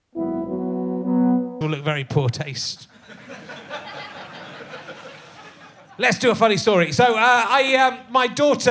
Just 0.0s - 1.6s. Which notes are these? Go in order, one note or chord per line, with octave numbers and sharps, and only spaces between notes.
G#1 F#2 F#3 B3 E4
F#3 B3
F#3 B3